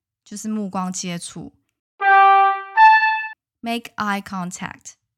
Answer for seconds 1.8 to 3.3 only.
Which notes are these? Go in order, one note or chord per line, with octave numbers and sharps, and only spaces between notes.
G4
A5